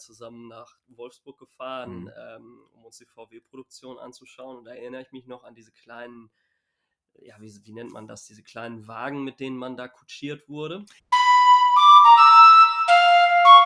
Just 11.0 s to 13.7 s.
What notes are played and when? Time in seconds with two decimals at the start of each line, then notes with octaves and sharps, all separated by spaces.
11.12 B5
11.76 D6
12.04 A#5
12.17 E6
12.88 F5
13.45 C#6